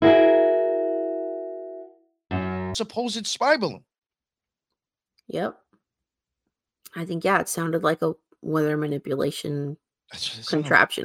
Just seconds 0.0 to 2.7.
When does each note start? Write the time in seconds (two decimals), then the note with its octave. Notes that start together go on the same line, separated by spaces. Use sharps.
0.02 E4 F#4 G#4 A#4
2.31 F#2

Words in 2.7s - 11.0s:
supposed spy balloon. Yep. I think yeah, it sounded like a weather manipulation That's what it sounded like. contraption